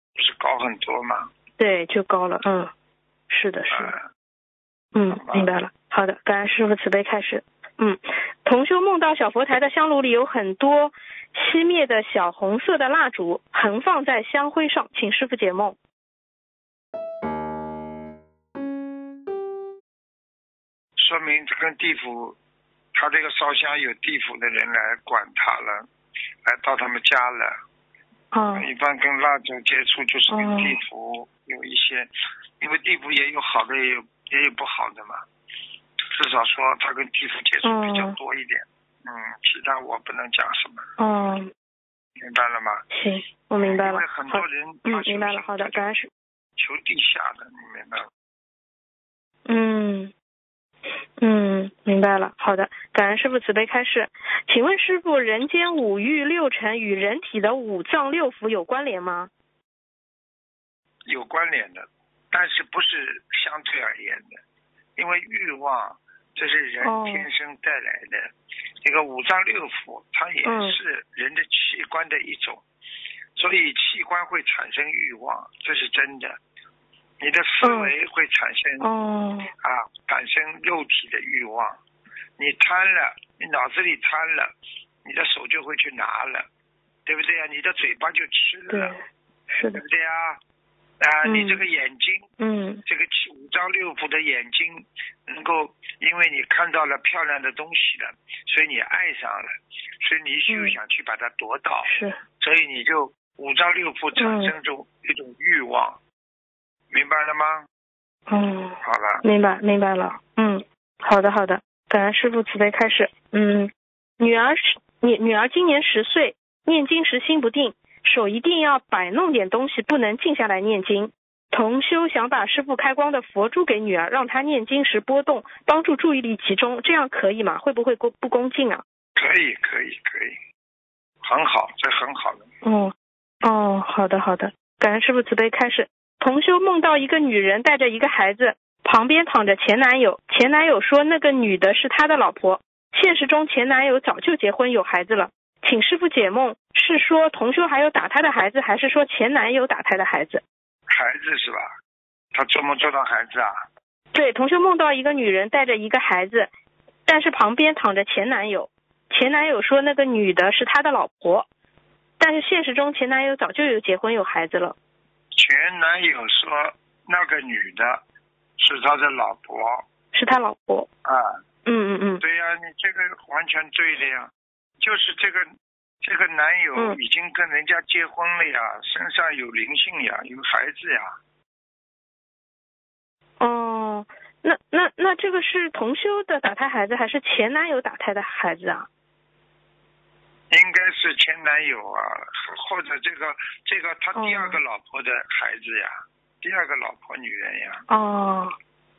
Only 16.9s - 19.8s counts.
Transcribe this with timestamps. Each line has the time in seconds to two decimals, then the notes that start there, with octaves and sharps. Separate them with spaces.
16.94 E5
17.22 D#2
18.55 C#4
19.27 G4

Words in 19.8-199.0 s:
说明这跟地府，他这个烧香有地府的人来管他了，来到他们家了。嗯一般跟蜡烛接触就是跟哦地府有一些，因为地府也有好的，也有也有不好的嘛。至少说他跟地府接触比较哦多一点。嗯，其他我不能讲什么，嗯，明白了吗？行，我明白了因为。很多，人嗯明白了。好的，感恩师。求地下的，你明白吗？嗯嗯，明白了。好的，感恩师傅慈悲开示。请问师傅，人间五欲六尘与人体的五脏六腑有关联吗？有关联的，但是不是相对而言的，因为欲望这是人哦天生带来的，这个五脏六腑它也嗯是人的器官的一种，所以器官会产生欲望，这是真的。你的思维会产生、哦，啊，产生肉体的欲望，你贪了，你脑子里贪了，你的手就会去拿了，对不对呀？你的嘴巴就吃对了，，是的。对不，对呀？啊，嗯。你这个眼睛，嗯。这个七五脏六腑的眼睛，能够因为你看到了漂亮的东西了，所以你爱上了，所以你就嗯。想去把它夺到，是，所以你就五脏六腑产生种一种欲望，明白了吗？嗯，好了，明白明白了。嗯，好的好的，感恩师傅慈悲开始。嗯，女儿是女女儿今年十岁，念经时心不定，手一定要摆弄点东西，不能静下来念经。同修想把师傅开光的佛珠给女儿，让她念经时波动，帮助注意力集中，这样可以吗？会不会不不恭敬啊？可以可以可以，很好，这很好的。哦哦，好的好的，感恩师傅慈悲开示。同修梦到一个女人带着一个孩子，旁边躺着前男友，前男友说那个女的是他的老婆。现实中前男友早就结婚有孩子了，请师傅解梦，是说同修还有打他的孩子，还是说前男友打他的孩子？孩子是吧？他做梦做到孩子啊？对，同修梦到一个女人带着一个孩子，但是旁边躺着前男友，前男友说那个女的是他的老婆，但是现实中前男友早就有结婚有孩子了。前男友说那个女的是他的老婆是他老婆。啊？嗯嗯嗯，对呀、你这个完全对的呀，就是这个这个男友嗯已经跟人家结婚了呀，身上有灵性呀，有孩子呀，哦，那那那这个是同修的打胎孩子，还是前男友打胎的孩子啊？应该是前男友啊，或者这个这个他第二个哦老婆的孩子呀，第二个老婆女人呀，哦，